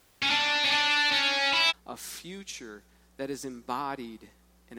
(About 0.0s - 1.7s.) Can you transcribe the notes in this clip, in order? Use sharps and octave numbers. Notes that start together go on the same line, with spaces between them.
C#4
D4
C#4
D4
C#4
E4